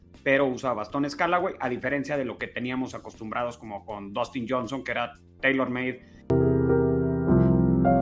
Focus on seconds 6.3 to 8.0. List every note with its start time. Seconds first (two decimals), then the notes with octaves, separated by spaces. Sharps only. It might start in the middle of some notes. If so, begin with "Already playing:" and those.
Already playing: E2 C3 E3 G4 A#4
6.40 G#4
6.69 G4 A#4
7.27 C2 C3 F3
7.85 C#5 F5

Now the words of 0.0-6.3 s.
pero usa bastones Callaway, a diferencia de lo que teníamos acostumbrados como con Dustin Johnson, que era TaylorMade